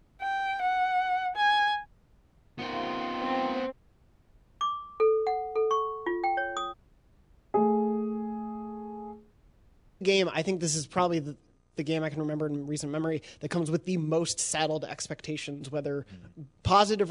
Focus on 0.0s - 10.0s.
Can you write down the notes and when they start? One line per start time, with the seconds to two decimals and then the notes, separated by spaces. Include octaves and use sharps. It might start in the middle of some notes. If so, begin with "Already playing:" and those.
0.21 G5
0.62 F#5
1.36 G#5
2.59 C3 D#3 B3 F4 C5
3.20 C4
4.61 D6
5.00 A4
5.27 F#5
5.56 A4
5.71 C#6
6.06 F4
6.24 G5
6.37 C#5
6.57 D#6
7.54 A3 G#4